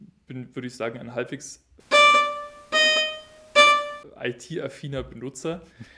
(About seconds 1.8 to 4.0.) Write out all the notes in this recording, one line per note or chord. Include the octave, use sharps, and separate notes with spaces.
D5
D#5
D5